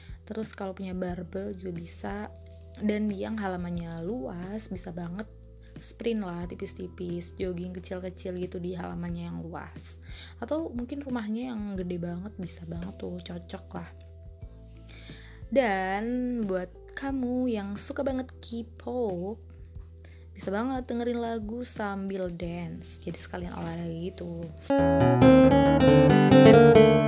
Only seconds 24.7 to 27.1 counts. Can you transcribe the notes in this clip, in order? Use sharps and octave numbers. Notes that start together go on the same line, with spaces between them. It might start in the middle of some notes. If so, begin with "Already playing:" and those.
Already playing: C#4
E2
B2
D#2 C4
D#2
C#4
D#2
C4
D3
G3 B3
D3 C4
A3
D#2 A#3
D3 A3